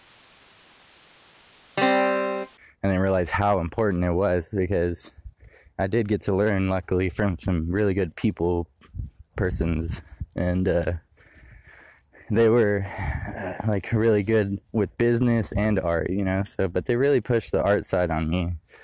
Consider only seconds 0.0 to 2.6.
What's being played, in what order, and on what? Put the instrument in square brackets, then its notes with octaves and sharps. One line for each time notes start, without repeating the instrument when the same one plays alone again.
[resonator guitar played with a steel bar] G3 C4